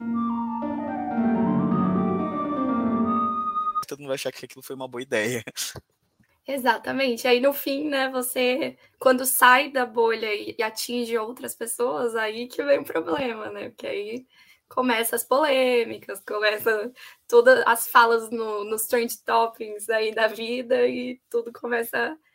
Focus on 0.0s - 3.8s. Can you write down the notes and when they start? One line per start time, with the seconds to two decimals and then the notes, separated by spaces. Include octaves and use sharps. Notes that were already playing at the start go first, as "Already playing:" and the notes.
Already playing: A#3
0.15 D6
0.30 A#5
0.47 A5
0.62 D4 A5
0.79 D#5
0.87 D4 G5
0.95 F#5
1.11 A#3 G5
1.17 A3
1.23 G3 G5
1.35 F#3 A#5
1.47 D3 C6
1.59 D#3 D6
1.71 F#3 D#6
1.84 A3 D6
1.95 G4 D6
2.08 F#4
2.19 D#4
2.32 D4
2.44 D4
2.56 C4
2.69 A#3
2.80 A3
2.92 G3
3.04 D#6